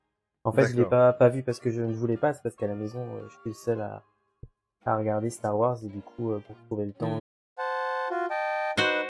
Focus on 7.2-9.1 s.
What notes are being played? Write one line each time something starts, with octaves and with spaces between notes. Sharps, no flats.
C5 F#5 A5
F4 F#4
D#5 G5 A5
D#4 F#4 B4 C5